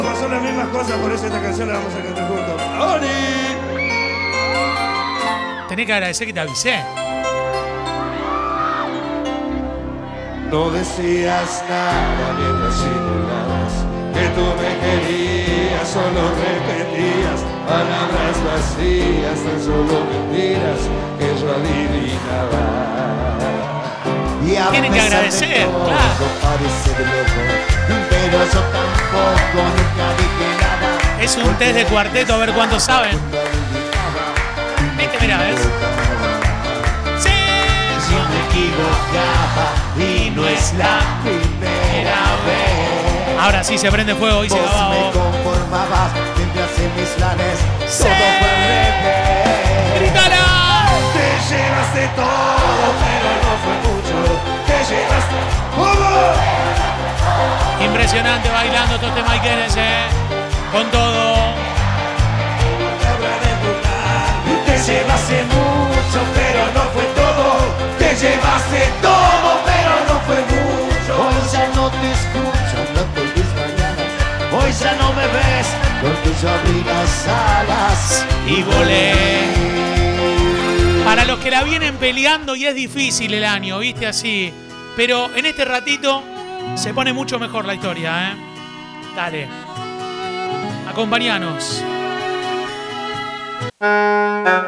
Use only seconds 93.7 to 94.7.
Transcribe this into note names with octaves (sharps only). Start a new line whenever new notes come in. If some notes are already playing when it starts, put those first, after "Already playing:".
G#3
F#3